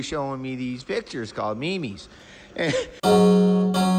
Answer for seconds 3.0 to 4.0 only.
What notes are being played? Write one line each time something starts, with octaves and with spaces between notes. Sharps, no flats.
G#2 F#3 C#4
F#3 C#4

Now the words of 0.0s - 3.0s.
showing me these pictures called memes, and,